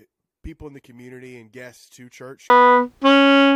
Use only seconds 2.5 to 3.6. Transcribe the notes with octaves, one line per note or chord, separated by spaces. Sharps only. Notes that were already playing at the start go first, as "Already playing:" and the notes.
Already playing: B3
C#4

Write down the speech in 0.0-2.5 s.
people in the community and guests to church.